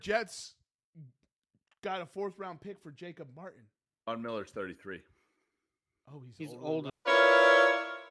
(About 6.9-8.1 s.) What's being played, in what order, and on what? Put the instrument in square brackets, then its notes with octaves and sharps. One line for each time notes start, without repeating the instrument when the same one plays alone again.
[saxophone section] E4 F4 A#4 B4 C#5 D5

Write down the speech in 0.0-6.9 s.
Jets got a fourth round pick for Jacob Martin. Von Miller's 33. Oh, he's, He's older, than older.